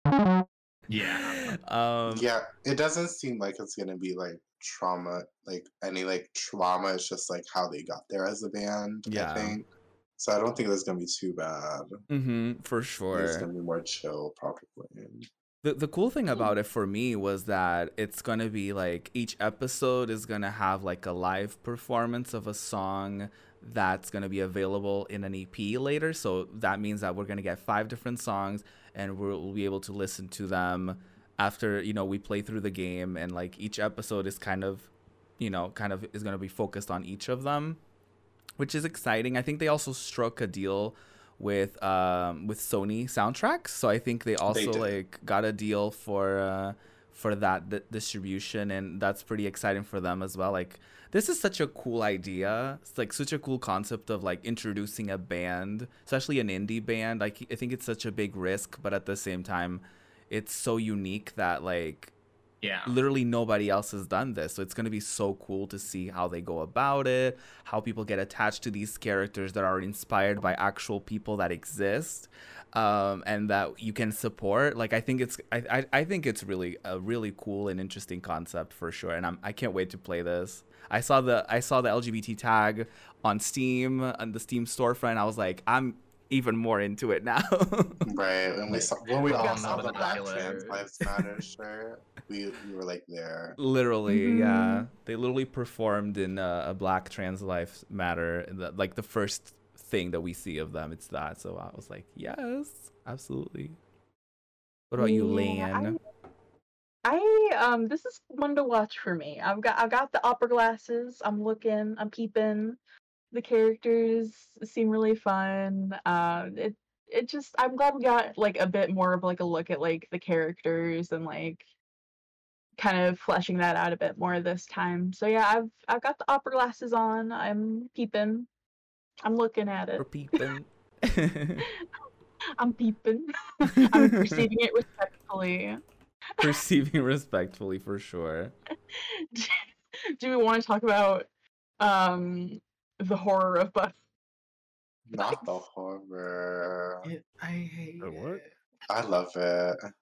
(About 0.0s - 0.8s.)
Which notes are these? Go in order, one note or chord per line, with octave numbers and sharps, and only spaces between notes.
D3
C#4
G#3
F#3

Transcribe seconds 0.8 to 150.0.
Yeah. Um, yeah, it doesn't seem like it's gonna be like trauma, like any like trauma. It's just like how they got there as a band. Yeah. I think. So I don't think that's gonna be too bad. Mm-hmm, for sure. It's gonna be more chill, probably. The the cool thing hmm. about it for me was that it's gonna be like each episode is gonna have like a live performance of a song that's gonna be available in an EP later. So that means that we're gonna get five different songs and we'll, be able to listen to them after you know we play through the game and like each episode is kind of you know kind of is gonna be focused on each of them, which is exciting. I think they also struck a deal with um with Sony soundtracks. So I think they also did. like got a deal for uh for that d- distribution and that's pretty exciting for them as well. Like this is such a cool idea. It's like such a cool concept of like introducing a band, especially an indie band. Like I think it's such a big risk, but at the same time it's so unique that like Yeah. literally nobody else has done this. So it's going to be so cool to see how they go about it, how people get attached to these characters that are inspired by actual people that exist. Um, and that you can support. Like I think it's I, I, I think it's really a really cool and interesting concept for sure. And I'm I can't wait to play this. I saw the I saw the LGBT tag on Steam on the Steam storefront. I was like, I'm even more into it now. Right. When we saw when we All all saw know the the Black Trans Lives Matter shirt, we we were like there. Literally, yeah. Mhm. They literally performed in uh, a Black Trans Life Matter, the, like the first thing that we see of them. It's that. So I was like, yes, absolutely. What about you, Yeah, Lan? I um this is one to watch for me. I've got I've got the opera glasses. I'm looking, I'm peeping. The characters seem really fun. Uh it it just I'm glad we got like a bit more of like a look at like the characters and like kind of fleshing that out a bit more this time. So yeah, I've I've got the opera glasses on. I'm peeping. I'm looking at it. peeping. I'm peeping. I'm perceiving it respectfully. Perceiving respectfully for sure. do we want to talk about um the horror of Buffy? Not the horror. It, I hate Wait, what? it. I love it.